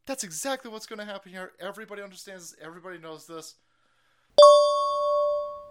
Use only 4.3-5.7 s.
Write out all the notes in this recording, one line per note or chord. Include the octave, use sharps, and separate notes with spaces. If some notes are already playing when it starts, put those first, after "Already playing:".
D5 C#6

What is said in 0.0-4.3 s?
That's exactly what's going to happen here. Everybody understands this. Everybody knows this.